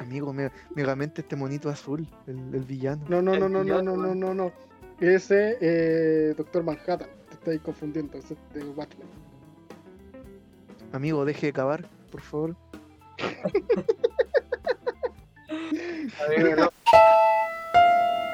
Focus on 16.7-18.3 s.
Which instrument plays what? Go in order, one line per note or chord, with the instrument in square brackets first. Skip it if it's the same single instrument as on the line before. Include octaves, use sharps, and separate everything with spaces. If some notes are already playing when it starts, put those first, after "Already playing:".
[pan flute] A#5
[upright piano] E5 [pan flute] A5
[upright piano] F5